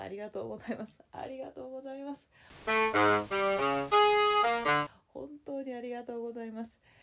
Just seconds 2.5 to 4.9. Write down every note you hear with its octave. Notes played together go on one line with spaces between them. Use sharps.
A3
G#2
G3
C#3
G#4
A#3
D3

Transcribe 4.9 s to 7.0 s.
本当にありがとうございます。